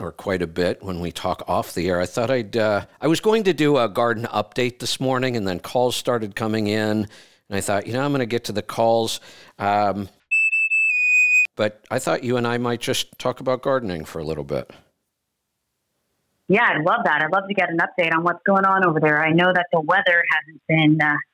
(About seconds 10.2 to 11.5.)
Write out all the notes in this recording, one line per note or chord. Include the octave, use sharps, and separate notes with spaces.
E7
E7
E7
D#7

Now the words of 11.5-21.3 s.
but I thought you and I might just talk about gardening for a little bit. Yeah, I'd love that. I'd love to get an update on what's going on over there. I know that the weather hasn't been uh,